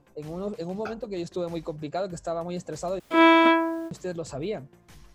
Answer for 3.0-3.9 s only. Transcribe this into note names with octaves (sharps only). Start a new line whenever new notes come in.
E4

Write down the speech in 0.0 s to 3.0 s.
en, uno- en un momento que yo estuve muy complicado, que estaba muy estresado y